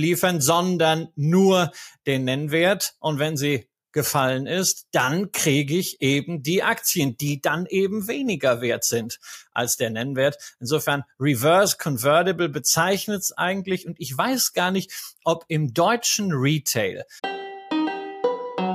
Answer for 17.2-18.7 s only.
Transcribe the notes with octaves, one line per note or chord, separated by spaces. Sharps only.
G4
D#4
G4
B4
F#3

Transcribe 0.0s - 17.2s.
liefern, sondern nur den Nennwert. Und wenn sie gefallen ist, dann kriege ich eben die Aktien, die dann eben weniger wert sind als der Nennwert. Insofern Reverse Convertible bezeichnet es eigentlich und ich weiß gar nicht, ob im deutschen Retail